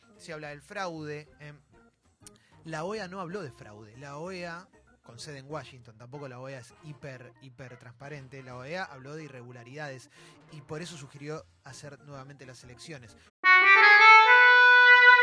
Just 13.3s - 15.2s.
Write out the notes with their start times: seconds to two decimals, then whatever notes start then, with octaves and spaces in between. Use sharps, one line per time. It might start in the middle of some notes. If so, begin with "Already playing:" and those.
13.44 F#4
13.63 G4
13.76 A4
13.82 G#4
13.99 A4
14.27 B4